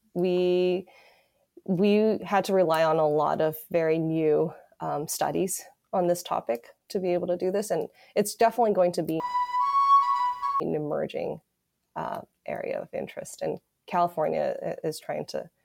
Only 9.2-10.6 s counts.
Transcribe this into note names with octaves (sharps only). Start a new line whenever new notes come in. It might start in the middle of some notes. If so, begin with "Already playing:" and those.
Already playing: B5
C#6
B5
B5
C#6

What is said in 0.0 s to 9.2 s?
we we had to rely on a lot of very new um, studies on this topic to be able to do this, and it's definitely going to be